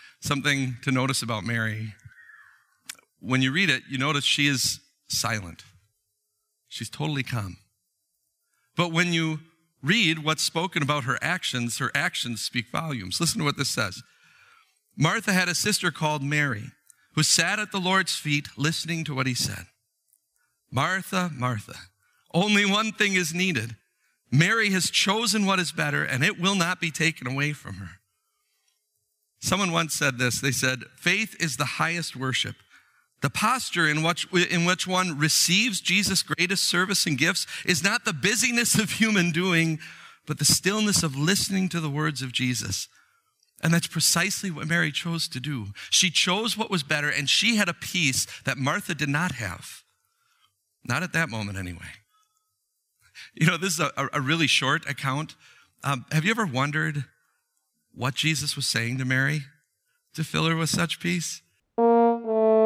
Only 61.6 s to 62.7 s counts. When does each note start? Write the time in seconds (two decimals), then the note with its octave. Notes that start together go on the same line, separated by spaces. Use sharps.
61.78 A#3
62.26 A3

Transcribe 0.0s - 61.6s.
something to notice about Mary. When you read it, you notice she is silent. She's totally calm. But when you read what's spoken about her actions, her actions speak volumes. Listen to what this says. Martha had a sister called Mary who sat at the Lord's feet listening to what he said. Martha, Martha, only one thing is needed. Mary has chosen what is better, and it will not be taken away from her. Someone once said this they said, Faith is the highest worship. The posture in which, in which one receives Jesus' greatest service and gifts is not the busyness of human doing, but the stillness of listening to the words of Jesus and that's precisely what Mary chose to do. She chose what was better, and she had a peace that Martha did not have. Not at that moment, anyway. You know, this is a, a really short account. Um, have you ever wondered what Jesus was saying to Mary to fill her with such peace?